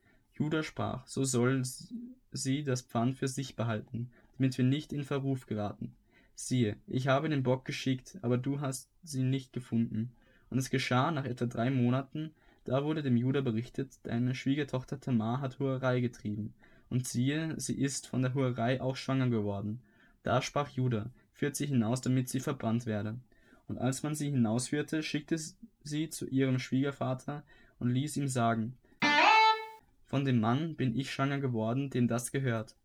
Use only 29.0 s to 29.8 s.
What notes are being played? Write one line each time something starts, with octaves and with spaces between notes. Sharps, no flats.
D4
A4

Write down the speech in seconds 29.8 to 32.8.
von dem Mann bin ich schwanger geworden, dem das gehört.